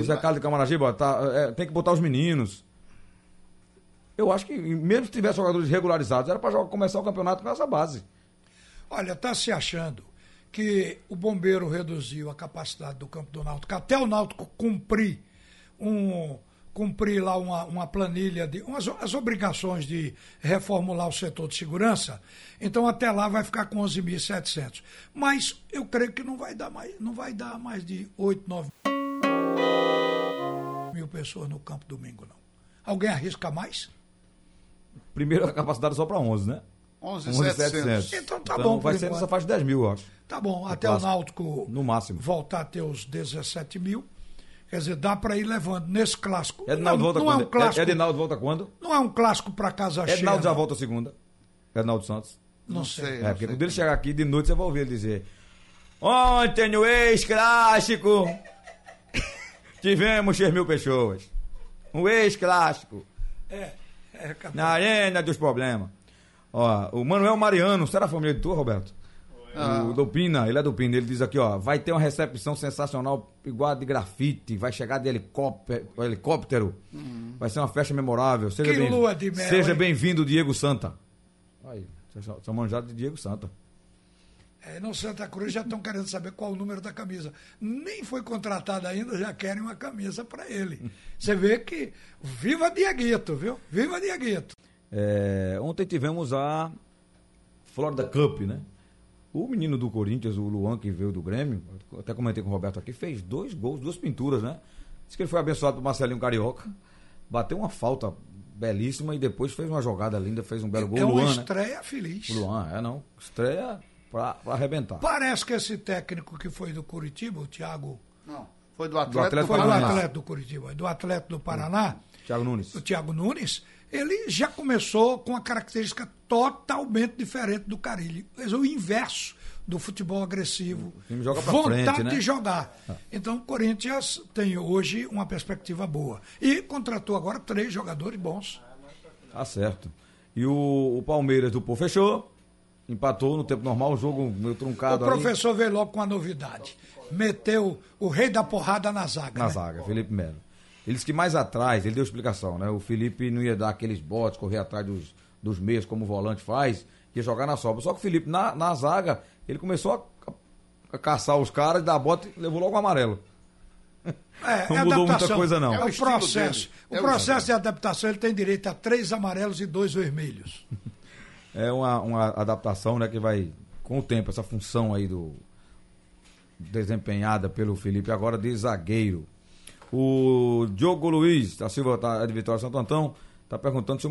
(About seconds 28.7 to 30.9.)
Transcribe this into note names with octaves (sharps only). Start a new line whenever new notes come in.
C#4
D#3 F3 C#4 G4
B4 D#5
C#3 F4